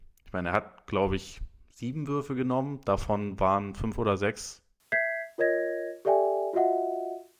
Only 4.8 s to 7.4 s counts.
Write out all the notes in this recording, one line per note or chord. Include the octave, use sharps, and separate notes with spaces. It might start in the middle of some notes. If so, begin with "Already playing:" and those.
E5 G6 G#6 B6 C7
F4 A#4 C#5 D#5 G#6 A#6
G4 A4 D5 E5 G5 G#5
F4 F#4 D#5 E5 F#5